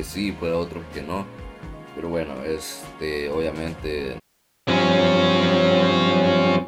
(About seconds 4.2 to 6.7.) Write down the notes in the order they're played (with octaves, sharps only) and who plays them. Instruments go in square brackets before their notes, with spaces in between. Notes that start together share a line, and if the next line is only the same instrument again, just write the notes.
[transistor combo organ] G2 F3 C4 [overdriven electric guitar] F#3 C#4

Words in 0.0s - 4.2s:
sí, para otros que no, pero bueno, este, obviamente